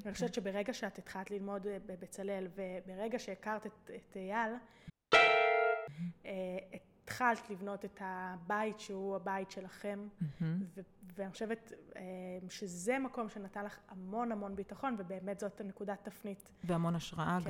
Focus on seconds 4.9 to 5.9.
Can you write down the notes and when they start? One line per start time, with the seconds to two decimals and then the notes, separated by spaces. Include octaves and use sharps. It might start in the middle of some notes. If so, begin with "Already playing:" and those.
5.13 A4 A#4 E5 F5 G5